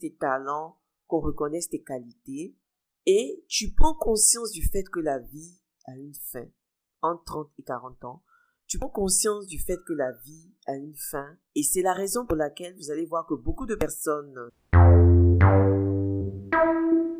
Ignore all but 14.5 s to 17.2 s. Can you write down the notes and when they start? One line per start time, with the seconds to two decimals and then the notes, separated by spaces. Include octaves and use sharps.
14.73 F2
15.41 G2
16.52 E4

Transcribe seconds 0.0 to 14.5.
tes talents, qu'on reconnaisse tes qualités, et tu prends conscience du fait que la vie a une fin. Entre 30 et 40 ans, tu prends conscience du fait que la vie a une fin, et c'est la raison pour laquelle vous allez voir que beaucoup de personnes